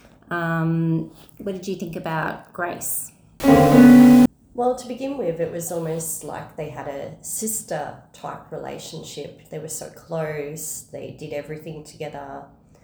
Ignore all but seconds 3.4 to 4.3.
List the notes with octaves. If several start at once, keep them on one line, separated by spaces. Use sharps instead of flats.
C#4
D#2 D3 A#3 C4
B3 C#4